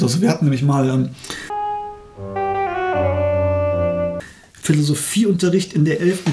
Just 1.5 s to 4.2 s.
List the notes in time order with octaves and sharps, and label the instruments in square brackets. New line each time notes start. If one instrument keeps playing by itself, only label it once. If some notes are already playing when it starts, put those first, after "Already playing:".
Already playing: [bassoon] G#4
[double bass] G2
[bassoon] G4
G4
F4
F#4
[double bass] F#2 [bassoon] D4
[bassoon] C#4
D4
[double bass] F#2
F2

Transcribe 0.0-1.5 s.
Das, wir hatten nämlich mal ähm,